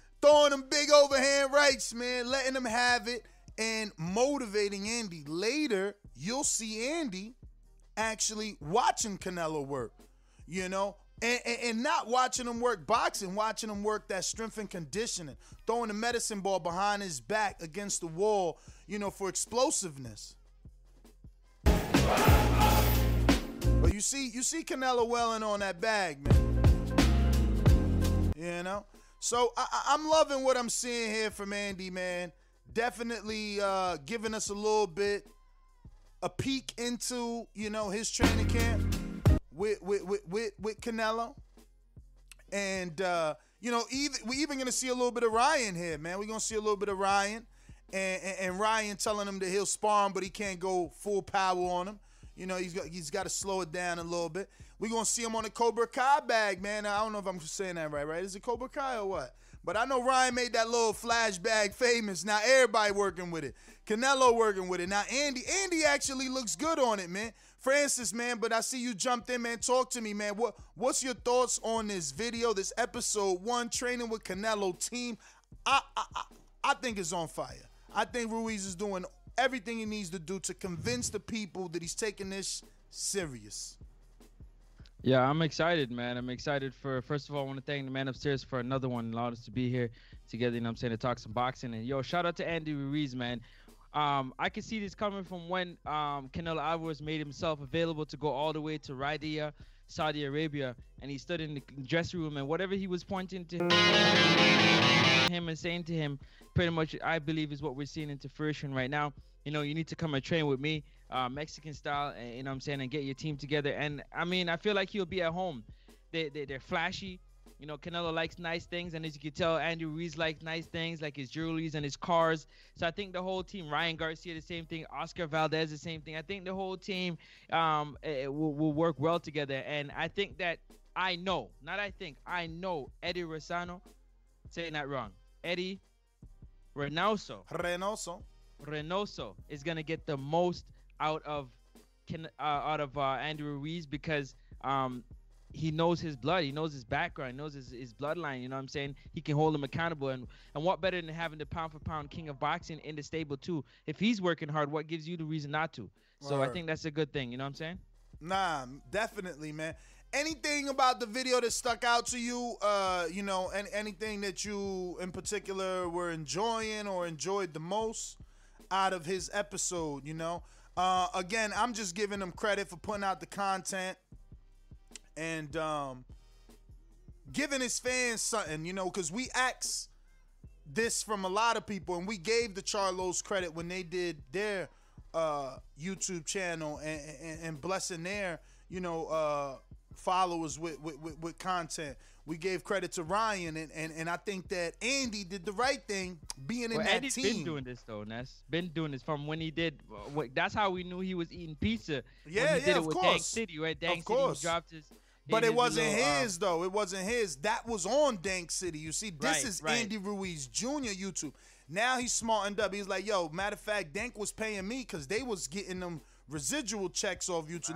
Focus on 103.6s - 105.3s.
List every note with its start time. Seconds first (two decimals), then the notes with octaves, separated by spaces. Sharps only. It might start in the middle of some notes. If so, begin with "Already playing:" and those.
Already playing: F3
103.71 G#2 G#3
103.87 G#1
103.93 G#3
104.05 G#2
104.15 D3
104.21 E3
104.37 C3 G#3
104.55 A2 E3
104.71 G#1
104.83 B2
104.88 E3
105.04 C3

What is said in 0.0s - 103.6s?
throwing them big overhand rights, man, letting them have it and motivating Andy. Later, you'll see Andy actually watching Canelo work. You know, And, and, and not watching him work boxing, watching him work that strength and conditioning, throwing the medicine ball behind his back against the wall, you know, for explosiveness. But you see, you see Canelo welling on that bag, man. You know, so I, am loving what I'm seeing here from Andy, man. Definitely uh, giving us a little bit a peek into you know his training camp with with with with, with Canelo, and uh, you know even we even gonna see a little bit of Ryan here, man. We're gonna see a little bit of Ryan, and, and, and Ryan telling him that he'll spar him, but he can't go full power on him. You know, he's got he's got to slow it down a little bit. We're gonna see him on the Cobra Kai bag, man. I don't know if I'm saying that right, right? Is it Cobra Kai or what? But I know Ryan made that little flash bag famous. Now everybody working with it. Canelo working with it. Now Andy, Andy actually looks good on it, man. Francis, man, but I see you jumped in, man. Talk to me, man. What what's your thoughts on this video, this episode one, training with Canelo team? I I, I, I think it's on fire. I think Ruiz is doing everything he needs to do to convince the people that he's taking this serious. Yeah, I'm excited, man. I'm excited for first of all, I want to thank the man upstairs for another one, allowed us to be here together, you know I'm saying, to talk some boxing. And yo, shout out to Andy Ruiz, man. Um, I can see this coming from when um, Canelo Alvarez made himself available to go all the way to Riyadh, Saudi Arabia, and he stood in the dressing room, and whatever he was pointing to